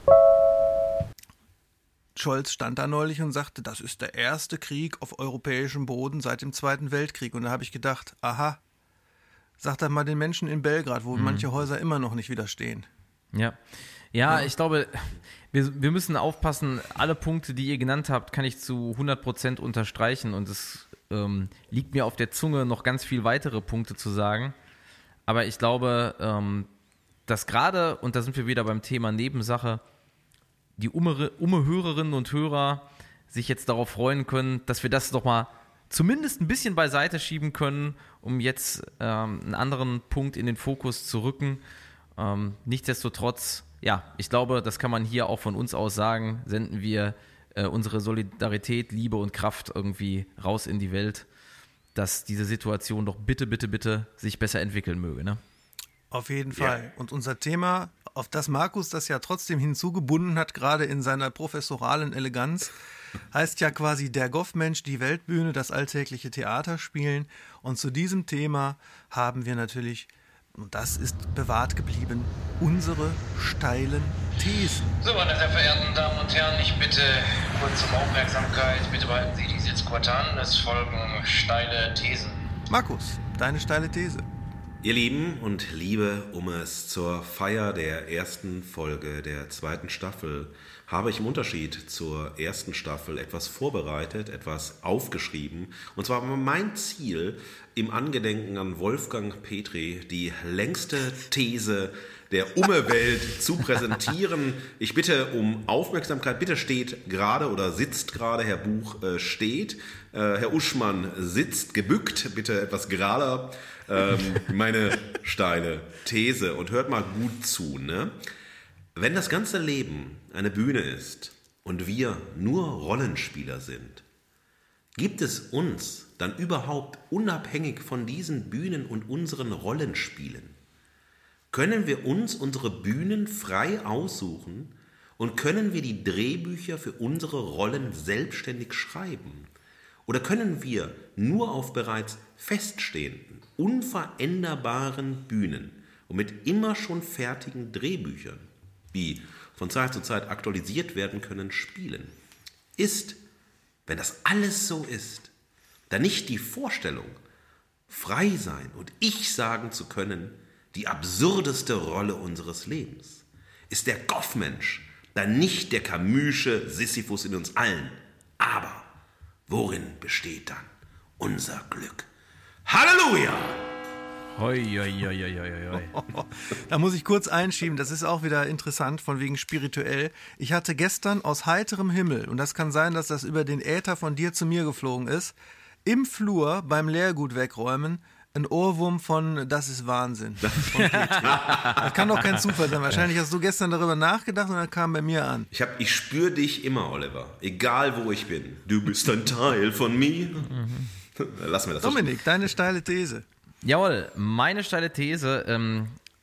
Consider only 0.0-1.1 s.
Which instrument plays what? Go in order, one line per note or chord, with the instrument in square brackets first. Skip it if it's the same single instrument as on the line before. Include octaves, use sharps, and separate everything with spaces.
[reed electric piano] C#5 E5